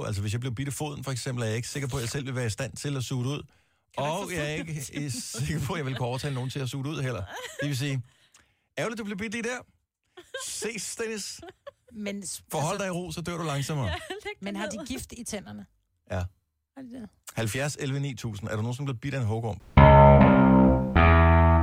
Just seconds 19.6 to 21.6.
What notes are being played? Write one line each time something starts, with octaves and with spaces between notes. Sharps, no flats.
C#2
C2
E2